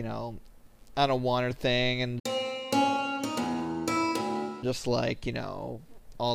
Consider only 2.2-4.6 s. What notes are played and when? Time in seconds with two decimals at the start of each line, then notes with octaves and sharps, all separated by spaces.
2.25 C4
2.72 C#4
3.23 D#4
3.37 E2
3.88 E4
4.15 D2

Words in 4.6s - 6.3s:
just like you know all